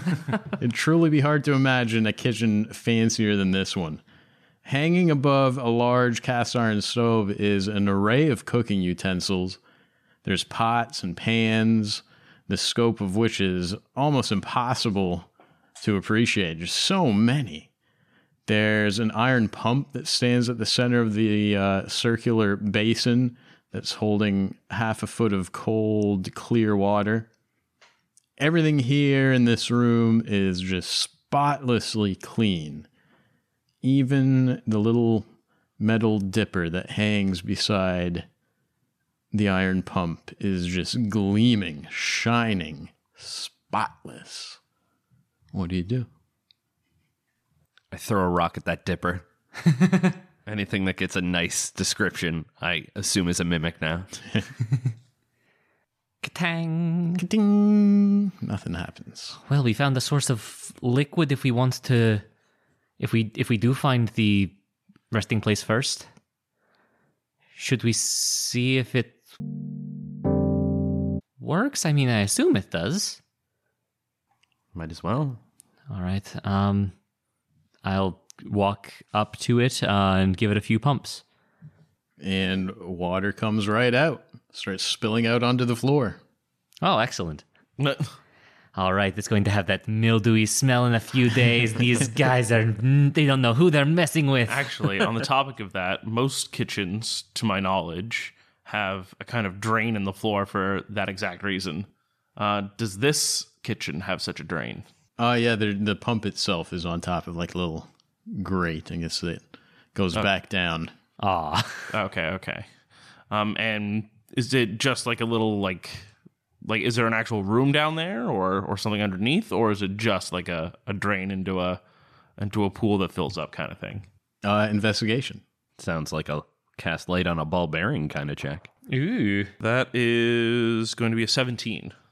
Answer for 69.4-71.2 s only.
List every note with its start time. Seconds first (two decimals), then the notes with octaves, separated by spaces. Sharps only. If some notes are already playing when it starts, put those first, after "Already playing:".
Already playing: D3 G3 A#3
70.25 F2 D3 G3 C4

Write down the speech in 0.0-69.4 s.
It'd truly be hard to imagine a kitchen fancier than this one. Hanging above a large cast iron stove is an array of cooking utensils. There's pots and pans, the scope of which is almost impossible to appreciate. There's so many. There's an iron pump that stands at the center of the uh, circular basin that's holding half a foot of cold, clear water. Everything here in this room is just spotlessly clean. Even the little metal dipper that hangs beside the iron pump is just gleaming, shining, spotless. What do you do? I throw a rock at that dipper. Anything that gets a nice description, I assume is a mimic now. Katang. Ding! Nothing happens. Well, we found the source of liquid if we want to if we if we do find the resting place first. Should we see if it